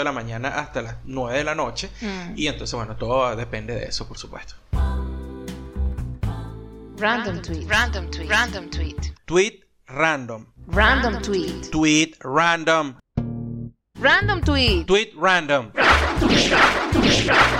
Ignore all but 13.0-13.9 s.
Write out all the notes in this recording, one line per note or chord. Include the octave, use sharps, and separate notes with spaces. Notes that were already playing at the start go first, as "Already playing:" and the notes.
D#1 A#2 D3 A#3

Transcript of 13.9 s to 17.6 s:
Random tweet. Tweet random.